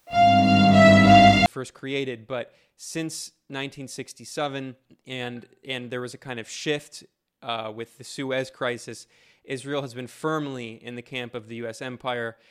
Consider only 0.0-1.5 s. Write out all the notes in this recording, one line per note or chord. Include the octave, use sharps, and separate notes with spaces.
G#1 G2 D#3 F5
F5
E5
F5